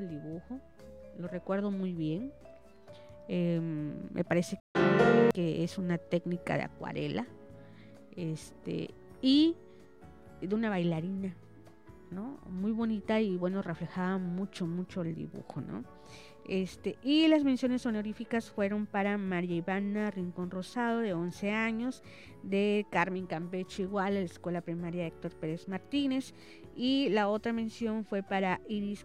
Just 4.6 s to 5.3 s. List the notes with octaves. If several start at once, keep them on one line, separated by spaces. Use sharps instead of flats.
D3 F3 G3 A3 G4
A#3 A#4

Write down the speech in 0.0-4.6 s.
el dibujo, lo recuerdo muy bien. Em, me parece